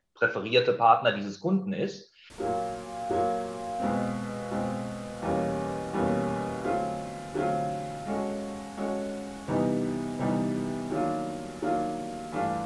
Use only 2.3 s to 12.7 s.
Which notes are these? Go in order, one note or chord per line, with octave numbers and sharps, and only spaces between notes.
A#2 F#3 A#3
A#2 F#3 A#3
B2 G#3 C4
B2 G#3 C4
E2 B2 G3 A#3 C#4
E2 B2 G3 A#3 C#4
D3 F#3 A3 C4 F4
D3 F#3 A3 C4 F4
G#3 C#4 F#4 A4
G#3 C#4 F#4 A4
C3 E3 G3 B3 D#4
C3 E3 G3 B3 D#4
D#3 F#3 A#3 D4 F4
D#3 F#3 A#3 D4 F4
G2 E3 A3 D4 F4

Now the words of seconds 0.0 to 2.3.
präferierte Partner dieses Kunden ist.